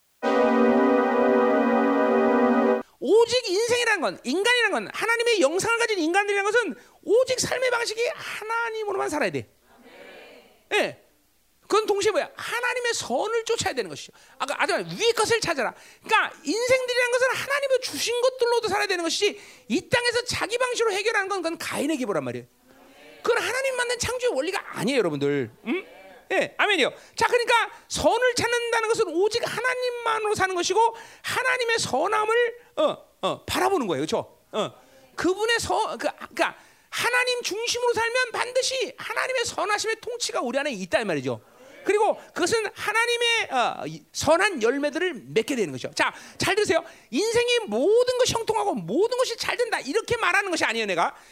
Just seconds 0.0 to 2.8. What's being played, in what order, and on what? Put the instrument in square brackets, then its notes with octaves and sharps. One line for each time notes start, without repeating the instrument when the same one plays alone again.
[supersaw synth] A#3 B3 C#4 G4 B4 D#5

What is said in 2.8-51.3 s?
오직 인생이라는 건 인간이라는 건 하나님의 영상을 가진 인간들이라는 것은 오직 삶의 방식이 하나님으로만 살아야 돼. 예. 네. 그건 동시에 뭐야? 하나님의 선을 쫓아야 되는 것이죠. 아까 아까 위의 것을 찾아라. 그러니까 인생들이라는 것은 하나님의 주신 것들로도 살아야 되는 것이지 이 땅에서 자기 방식으로 해결하는 건 그건 가인의 기보란 말이에요. 그건 하나님 만든 창조의 원리가 아니에요, 여러분들. 응? 예, 아멘이요. 자, 그러니까 선을 찾는다는 것은 오직 하나님만으로 사는 것이고 하나님의 선함을 어, 어, 바라보는 거예요, 그렇죠? 어, 그분의 선, 그, 그러니까 하나님 중심으로 살면 반드시 하나님의 선하심의 통치가 우리 안에 있다 이 말이죠. 그리고 그것은 하나님의 어, 선한 열매들을 맺게 되는 것이죠. 자, 잘 들으세요. 인생의 모든 것이 형통하고 모든 것이 잘 된다 이렇게 말하는 것이 아니에요, 내가.